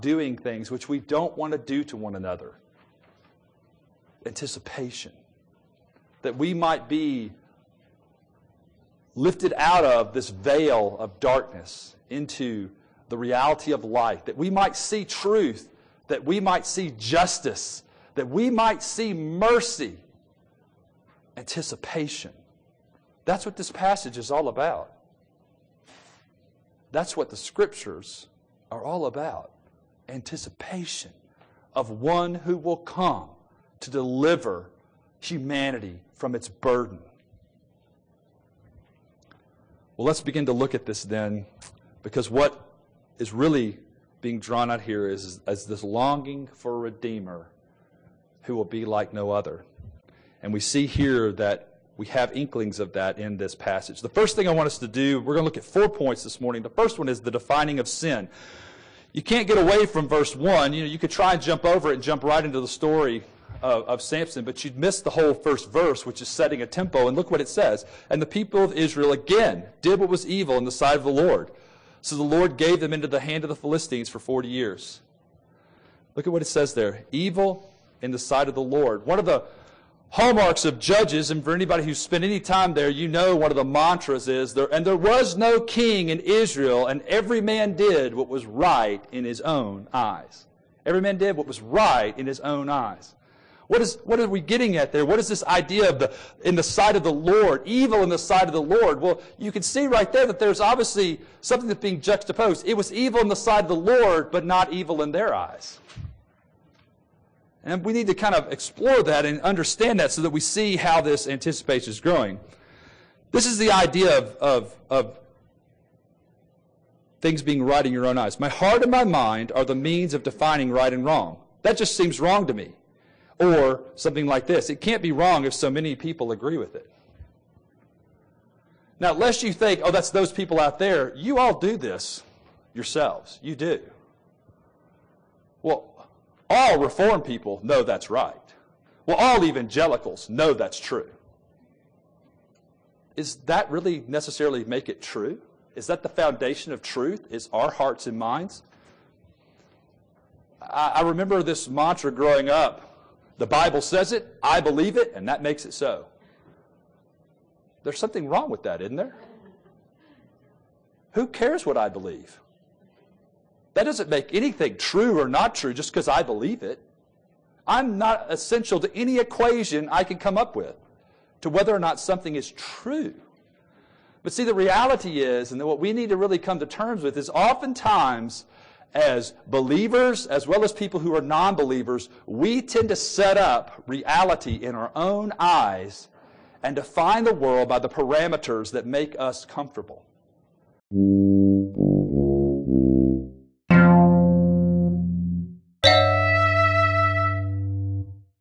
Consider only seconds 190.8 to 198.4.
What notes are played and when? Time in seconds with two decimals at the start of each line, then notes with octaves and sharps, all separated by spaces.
190.93 G2
191.76 G1
192.10 C#2
192.66 C2
193.70 F2 B2 F3
195.84 G2 C#5 D#5 E5 F#5